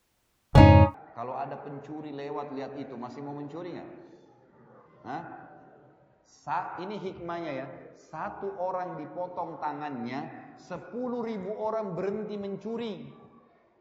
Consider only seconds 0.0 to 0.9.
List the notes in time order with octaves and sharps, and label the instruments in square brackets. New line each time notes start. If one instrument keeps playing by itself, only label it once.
[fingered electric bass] F2 G#2 C#3 [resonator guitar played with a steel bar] C#4 D#4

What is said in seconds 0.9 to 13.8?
kalau ada pencuri lewat lihat itu masih mau mencuri nggak? Hah? Sa ini hikmahnya ya. Satu orang dipotong tangannya, sepuluh ribu orang berhenti mencuri.